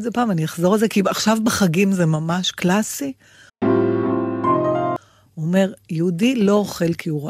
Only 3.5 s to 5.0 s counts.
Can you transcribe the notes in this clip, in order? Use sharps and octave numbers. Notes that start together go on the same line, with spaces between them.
A2 G3 C4 F4
A2 G3 C4 F4
C3 F3 C4 D#4 C6
D#5
D#5
F5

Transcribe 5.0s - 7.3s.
הוא אומר, יהודי לא אוכל כי הוא